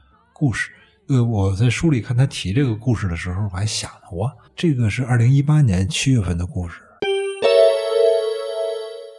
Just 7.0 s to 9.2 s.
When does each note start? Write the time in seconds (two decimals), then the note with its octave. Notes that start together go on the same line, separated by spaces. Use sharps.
7.02 G4
7.42 A4 A#4 C#5 E5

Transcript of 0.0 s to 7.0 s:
故事。呃，我在书里看他提这个故事的时候，我还想呢，我这个是二零一八年七月份的故事，